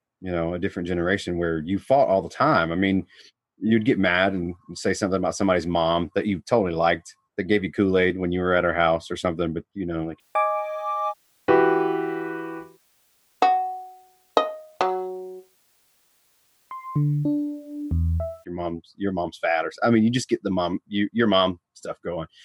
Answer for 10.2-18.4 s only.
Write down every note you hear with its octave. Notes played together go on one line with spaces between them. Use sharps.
D#5 G#5 D6
E3 F#4 G4 B4
F#4
D#5
F#3
C6
D3
D4
E2
E5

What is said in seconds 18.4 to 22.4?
your mom's your mom's fat or I mean, you just get the mom you your mom stuff going,